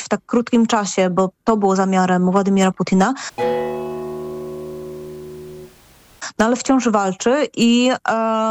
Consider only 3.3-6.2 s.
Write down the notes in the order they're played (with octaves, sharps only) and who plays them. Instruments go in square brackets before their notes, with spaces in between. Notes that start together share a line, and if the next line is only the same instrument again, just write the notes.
[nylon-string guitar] D#2 F#4 A4 B4 E5 G#5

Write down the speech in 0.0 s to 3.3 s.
w tak krótkim czasie, bo to było zamiarem Władimira Putina,